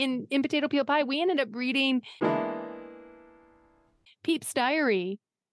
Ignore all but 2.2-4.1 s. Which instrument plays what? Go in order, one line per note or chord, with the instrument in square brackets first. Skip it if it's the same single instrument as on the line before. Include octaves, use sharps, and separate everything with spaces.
[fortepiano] E3 G#3 A#3 B3 D4 E4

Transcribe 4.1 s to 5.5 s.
pepys' diary